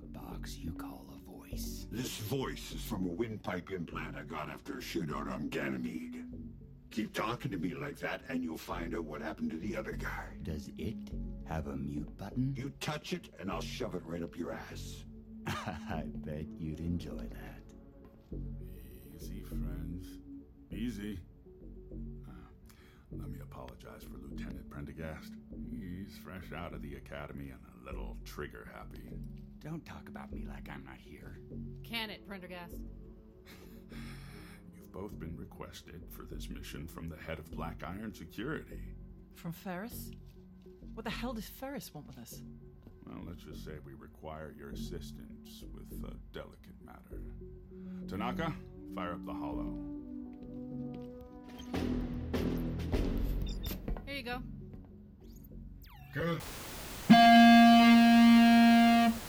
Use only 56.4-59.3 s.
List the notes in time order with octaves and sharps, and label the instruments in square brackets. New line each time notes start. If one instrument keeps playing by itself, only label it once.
[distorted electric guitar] A#3 F5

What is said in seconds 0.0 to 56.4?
box you call a voice? This voice is from a windpipe implant I got after a shootout on Ganymede. Keep talking to me like that, and you'll find out what happened to the other guy. Does it have a mute button? You touch it, and I'll shove it right up your ass. I bet you'd enjoy that. Easy, friends. Easy. Let me apologize for Lieutenant Prendergast. He's fresh out of the academy and a little trigger happy. Don't talk about me like I'm not here. Can it, Prendergast? You've both been requested for this mission from the head of Black Iron Security. From Ferris? What the hell does Ferris want with us? Well, let's just say we require your assistance with a delicate matter. Tanaka, fire up the holo. Good